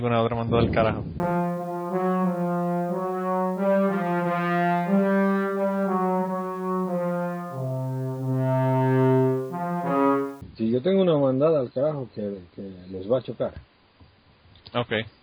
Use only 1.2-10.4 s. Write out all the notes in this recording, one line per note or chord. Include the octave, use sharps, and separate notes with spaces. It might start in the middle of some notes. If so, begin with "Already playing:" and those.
Already playing: F3
F3
F#3
F3
F#3
G3
F3
F3
G3
G3
F#3
F#3
F3
C3
C3
F3
C#3